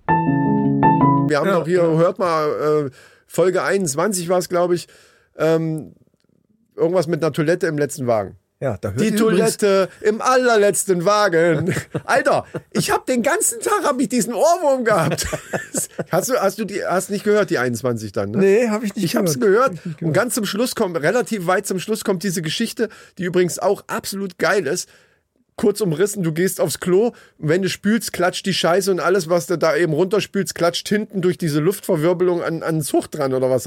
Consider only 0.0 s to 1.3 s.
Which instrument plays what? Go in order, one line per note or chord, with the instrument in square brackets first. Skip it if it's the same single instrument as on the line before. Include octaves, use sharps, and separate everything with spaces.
[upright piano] E3 A5
C#3
G#3
C#3
E3 A5
C#3 B5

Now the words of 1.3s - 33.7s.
Wir haben Ja, doch hier, ja. hört mal, äh, Folge 21 war es, glaube ich, ähm, irgendwas mit einer Toilette im letzten Wagen. Ja, da hört Die Toilette im allerletzten Wagen. Alter, ich habe den ganzen Tag hab ich diesen Ohrwurm gehabt. Hast du, hast du die, hast nicht gehört, die 21 dann? Ne? Nee, habe ich nicht Ich hab's gehört. gehört. Und ganz zum Schluss kommt, relativ weit zum Schluss kommt diese Geschichte, die übrigens auch absolut geil ist. Kurz umrissen, du gehst aufs Klo, wenn du spülst, klatscht die Scheiße und alles, was du da eben runterspülst, klatscht hinten durch diese Luftverwirbelung an, an Zug dran oder was